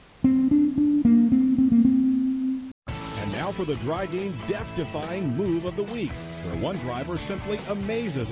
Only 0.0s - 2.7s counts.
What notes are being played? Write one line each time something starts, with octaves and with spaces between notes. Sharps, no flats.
C4
D4
D4
A#3
C4
C4
A#3
C4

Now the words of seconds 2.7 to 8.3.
And now for the Dryden death-defying move of the week, where one driver simply amazes